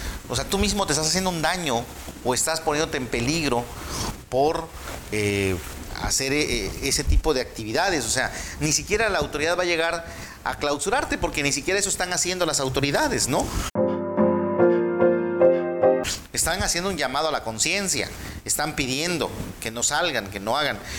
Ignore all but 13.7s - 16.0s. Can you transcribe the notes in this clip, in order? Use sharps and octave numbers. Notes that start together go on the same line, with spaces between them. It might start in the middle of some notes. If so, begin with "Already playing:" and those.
G2 F3 G#3 C4
G2 F3 G#3 C4
F3 A#3 F4 C5
F3 A#3 F4 C5
F3 C4 G4 C5 D#5
F3 C4 G4 C5 D#5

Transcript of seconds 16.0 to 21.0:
Están haciendo un llamado a la conciencia, están pidiendo que no salgan, que no hagan,